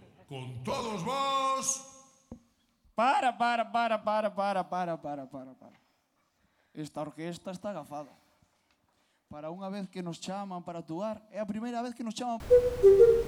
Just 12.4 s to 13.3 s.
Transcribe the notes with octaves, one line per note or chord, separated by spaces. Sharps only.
B4
G4
A#4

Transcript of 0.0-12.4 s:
con todos vos... Para, para, para, para, para, para, para, para, para. Esta orquesta está agafada. Para unha vez que nos chaman para atuar, é a primeira vez que nos chaman